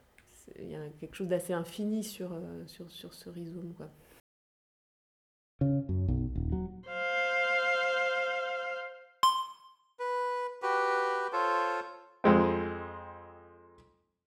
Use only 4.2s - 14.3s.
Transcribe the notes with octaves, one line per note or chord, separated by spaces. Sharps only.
C#3
F#2
B1
D#1
F#3
C5 F5
C6
B4
F#4 G4 B4
F4 A4 C5 C#5
F2 G#3 C4